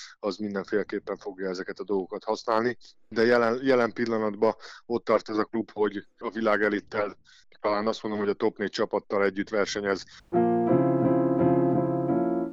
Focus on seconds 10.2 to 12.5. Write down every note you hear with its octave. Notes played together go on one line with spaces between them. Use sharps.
A#2 F3 A#3
C#3 F3 C4 E4
C#3 F3 C4 E4
C#3 F3 C4 E4
C#3 F3 C4 E4
F3 A#3 C#4 E4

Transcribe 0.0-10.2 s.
az mindenféleképpen fogja ezeket a dolgokat használni, de jelen, jelen pillanatban ott tart ez a klub, hogy a világ elittel talán azt mondom, hogy a top 4 csapattal együtt versenyez